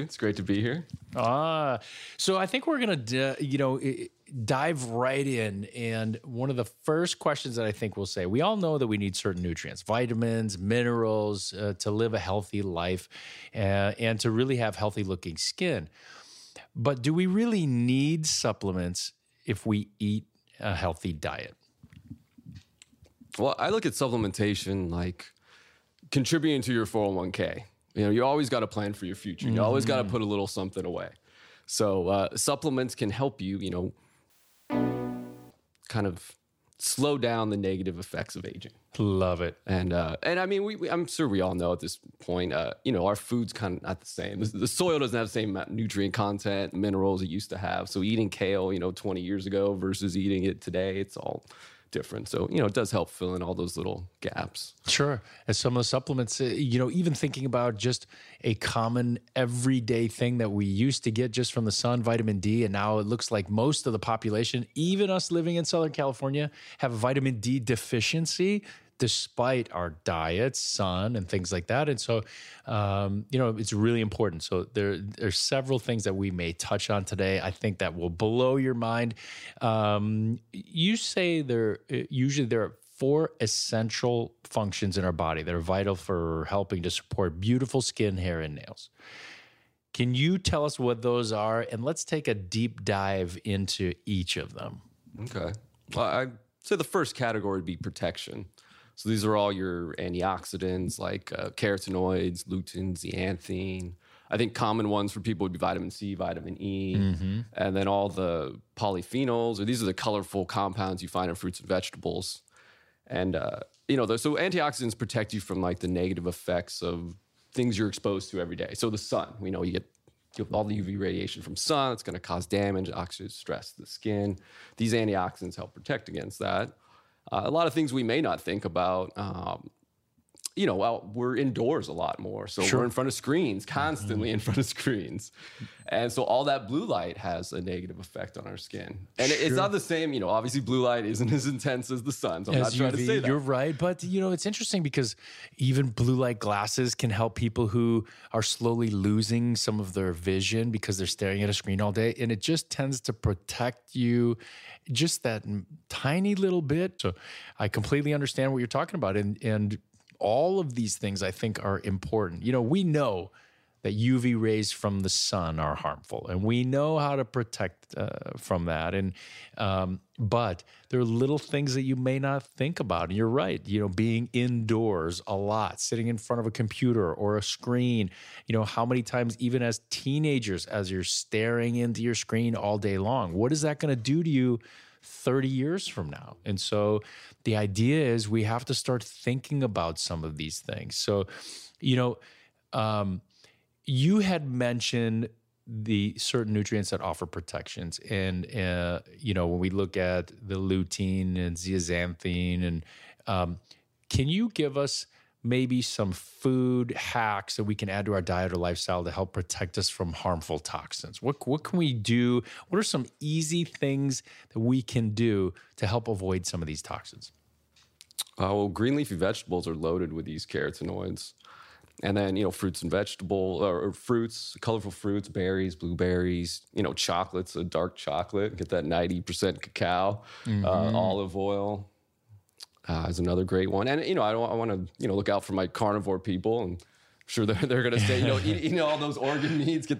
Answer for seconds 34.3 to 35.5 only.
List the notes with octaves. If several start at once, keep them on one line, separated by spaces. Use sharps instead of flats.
B1 B2 B3 D4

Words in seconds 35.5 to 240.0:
kind of slow down the negative effects of aging. Love it. And uh, and I mean, we, we, I'm sure we all know at this point, uh, you know, our food's kind of not the same. The, the soil doesn't have the same nutrient content, minerals it used to have. So eating kale, you know, 20 years ago versus eating it today, it's all different. So, you know, it does help fill in all those little gaps. Sure. As some of the supplements, uh, you know, even thinking about just a common everyday thing that we used to get just from the sun, vitamin D, and now it looks like most of the population, even us living in Southern California, have a vitamin D deficiency despite our diets, sun, and things like that. And so, um, you know, it's really important. So there, there's several things that we may touch on today. I think that will blow your mind. Um, you say there usually there are four essential functions in our body that are vital for helping to support beautiful skin, hair, and nails. Can you tell us what those are? And let's take a deep dive into each of them. Okay. Well, I say the first category would be protection. So these are all your antioxidants like uh, carotenoids, lutein, zeaxanthin. I think common ones for people would be vitamin C, vitamin E, and then all the polyphenols, or these are the colorful compounds you find in fruits and vegetables. And uh, you know, so antioxidants protect you from like the negative effects of things you're exposed to every day. So the sun, we know you get you get all the UV radiation from sun. It's going to cause damage, oxidative stress to the skin. These antioxidants help protect against that. Uh, a lot of things we may not think about. Um, you know, well, we're indoors a lot more. So Sure. we're in front of screens, mm-hmm. constantly in front of screens. And so all that blue light has a negative effect on our skin. And it- it's not the same, you know, obviously blue light isn't as intense as the sun. So I'm not as trying to say that. You're right, but you know it's interesting because even blue light glasses can help people who are slowly losing some of their vision because they're staring at a screen all day, and it just tends to protect you just that tiny little bit. So I completely understand what you're talking about, and and all of these things I think are important. You know, we know that UV rays from the sun are harmful, and we know how to protect uh, from that. And um, but there are little things that you may not think about. And you're right. You know, being indoors a lot, sitting in front of a computer or a screen. You know, how many times, even as teenagers, as you're staring into your screen all day long, what is that going to do to you? 30 years from now. And so the idea is we have to start thinking about some of these things. So, you know, um, you had mentioned the certain nutrients that offer protections and uh, you know when we look at the lutein and zeaxanthin and um, can you give us maybe some food hacks that we can add to our diet or lifestyle to help protect us from harmful toxins. What, what can we do? What are some easy things that we can do to help avoid some of these toxins? Uh, well, green leafy vegetables are loaded with these carotenoids. And then, you know, fruits and vegetable or, fruits, colorful fruits, berries, blueberries, you know, chocolates, a dark chocolate, get that 90% cacao, uh, olive oil uh, is another great one. And, you know, I, don't, I want to, you know, look out for my carnivore people and I'm sure they're, they're going to say, you know, eat, eating all those organ meats, get